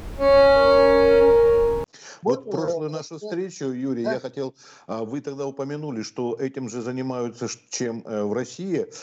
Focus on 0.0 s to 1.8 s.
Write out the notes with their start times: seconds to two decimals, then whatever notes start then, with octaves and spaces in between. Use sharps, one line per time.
0.18 C#4
0.58 A#4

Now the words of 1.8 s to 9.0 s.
Вот, вот прошлую нашу встречу, Юрий, да. я хотел, а, вы тогда упомянули, что этим же занимаются чем э, в России,